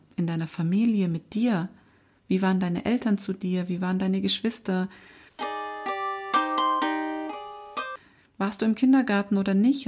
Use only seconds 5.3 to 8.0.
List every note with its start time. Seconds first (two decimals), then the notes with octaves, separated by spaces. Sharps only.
5.39 D#4 G#4 D5
5.86 G4 D5
6.34 D#4 G4 C5 D6
6.58 C6
6.82 D#4 G4 D5
7.29 G#4 D5
7.77 C5 D#5 D6